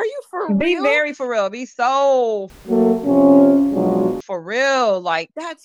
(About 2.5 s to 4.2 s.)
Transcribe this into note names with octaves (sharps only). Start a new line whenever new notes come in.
F#3 A3 A#3
C3 F3 C#4
B2 F3 F#3 G#3 D4